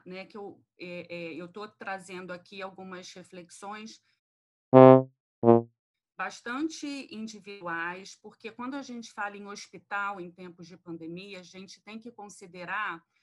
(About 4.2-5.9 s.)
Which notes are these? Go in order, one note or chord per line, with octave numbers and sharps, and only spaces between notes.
C3
A#2